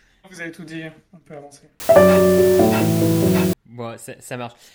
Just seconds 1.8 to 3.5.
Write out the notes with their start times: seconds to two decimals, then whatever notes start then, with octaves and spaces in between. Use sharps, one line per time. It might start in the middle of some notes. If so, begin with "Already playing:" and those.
1.89 E5
1.96 F#2 D5
2.17 F#3
2.38 F#3
2.59 A2
2.80 E3
3.01 E3
3.22 F#2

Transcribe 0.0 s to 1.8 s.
Vous avez tout dit, on peut avancer.